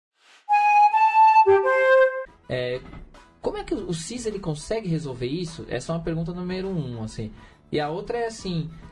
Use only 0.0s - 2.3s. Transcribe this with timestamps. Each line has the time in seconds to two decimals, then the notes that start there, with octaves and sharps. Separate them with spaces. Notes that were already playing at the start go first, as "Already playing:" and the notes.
0.49 G#5
0.92 A5
1.46 G4
1.63 C5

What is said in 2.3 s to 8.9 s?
É, como é que o CIS ele consegue resolver isso? Essa é uma pergunta número um, assim. E a outra é assim,